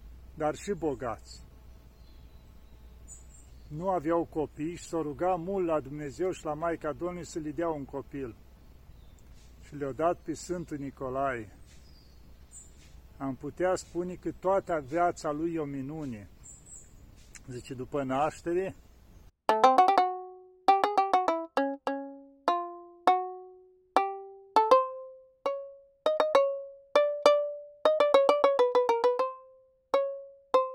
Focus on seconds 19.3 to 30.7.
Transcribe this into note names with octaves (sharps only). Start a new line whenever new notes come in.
A3
C4
F#4
G4
F#4
G4
G#4
G4
F#4
E4
C#4
C#4
F4
F#4
G4
A4
C5
C#5
D#5
D#5
C#5
D5
D5
D#5
D5
C#5
D5
C#5
B4
B4
A#4
B4
C5
C#5
C5